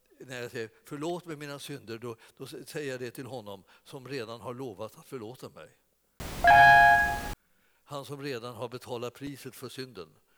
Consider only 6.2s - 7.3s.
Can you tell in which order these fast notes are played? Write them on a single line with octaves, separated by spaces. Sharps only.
F5 G#6 G#5